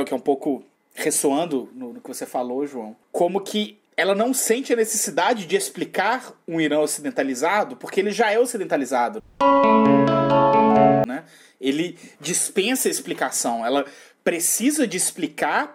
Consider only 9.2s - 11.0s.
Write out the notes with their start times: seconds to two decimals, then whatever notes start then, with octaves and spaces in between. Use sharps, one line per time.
9.41 C#4 B5
9.64 A3
9.85 C#3
10.08 E4
10.30 C#4 A5
10.53 A3
10.70 F#5
10.75 C#3 E5